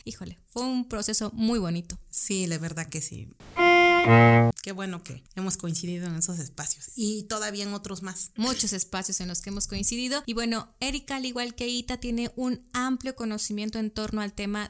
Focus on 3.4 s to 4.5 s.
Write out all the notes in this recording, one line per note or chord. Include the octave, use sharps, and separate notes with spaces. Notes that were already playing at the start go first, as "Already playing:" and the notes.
F4
A#2